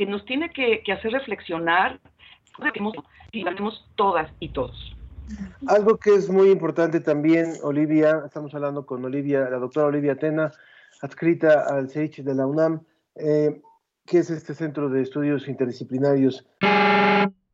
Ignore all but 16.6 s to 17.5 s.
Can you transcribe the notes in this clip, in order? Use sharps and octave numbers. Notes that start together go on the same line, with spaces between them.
G3 G#4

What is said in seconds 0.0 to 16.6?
nos tiene que, hacer reflexionar, y sabemos todas y todos. Algo que es muy importante también, Olivia, estamos hablando con Olivia, la doctora Olivia Tena, adscrita al CEICH de la UNAM, eh, que es este centro de estudios interdisciplinarios